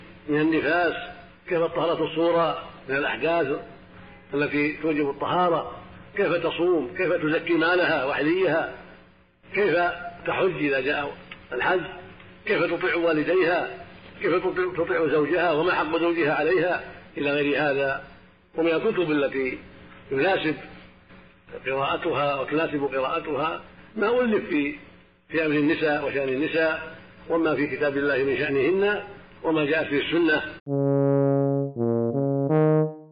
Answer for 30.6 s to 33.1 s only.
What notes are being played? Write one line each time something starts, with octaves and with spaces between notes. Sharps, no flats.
C#3
A#2
C#3
D#3